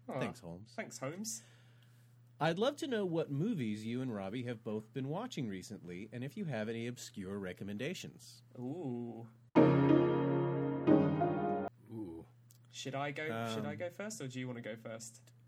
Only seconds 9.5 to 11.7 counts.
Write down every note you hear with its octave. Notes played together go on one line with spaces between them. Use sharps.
F2 C#3 F3 A#3 C#4 D#4
D#4
G2 D#3 G#3 C#4 D#4
F4